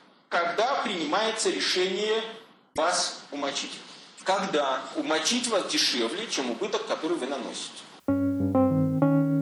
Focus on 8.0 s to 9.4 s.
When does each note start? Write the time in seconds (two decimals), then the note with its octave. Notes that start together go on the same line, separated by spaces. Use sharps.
8.08 G2 C#4
8.40 G2
8.55 C4
8.70 D#3
9.02 D#3 C#4